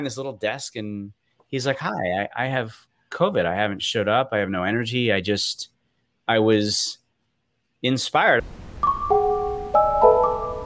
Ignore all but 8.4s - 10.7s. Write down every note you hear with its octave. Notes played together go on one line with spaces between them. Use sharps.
C#6 D6
G#4 F#5 G5
D5 D#5 G#5 E6
A4 B4 D#5 E5 A5 B5
D6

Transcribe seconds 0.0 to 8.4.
this little desk and he's like, "Hi, I, I have COVID. I haven't showed up. I have no energy. I just, I was inspired.